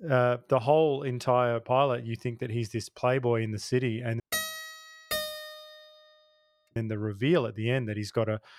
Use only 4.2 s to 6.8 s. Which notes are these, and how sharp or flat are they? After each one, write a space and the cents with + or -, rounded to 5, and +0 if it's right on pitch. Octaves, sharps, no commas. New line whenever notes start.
D#5 +40
D#5 -25